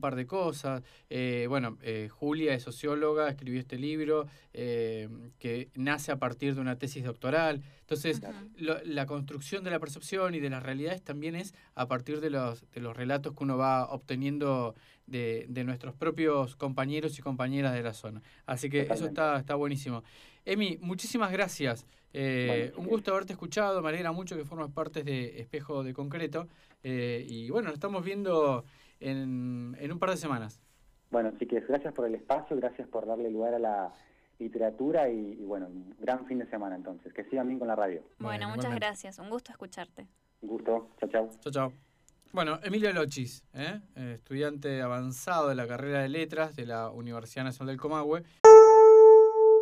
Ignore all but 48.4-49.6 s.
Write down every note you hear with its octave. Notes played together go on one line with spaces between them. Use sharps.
A4